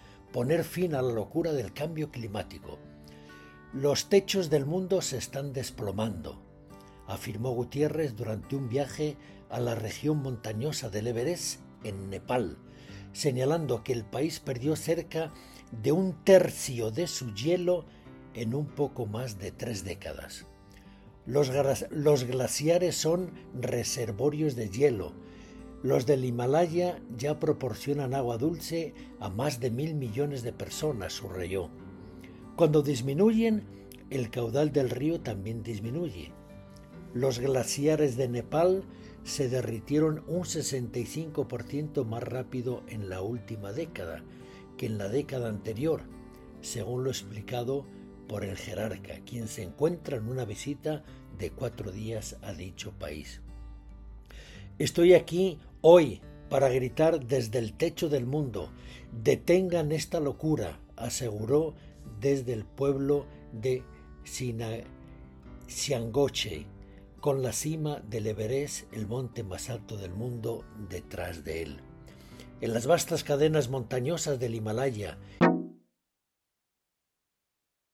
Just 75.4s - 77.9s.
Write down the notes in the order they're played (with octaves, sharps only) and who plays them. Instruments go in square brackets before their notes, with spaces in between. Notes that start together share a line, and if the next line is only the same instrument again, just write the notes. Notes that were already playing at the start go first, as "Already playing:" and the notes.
[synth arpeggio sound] F3 A#3 C4 D#4 E4 F#4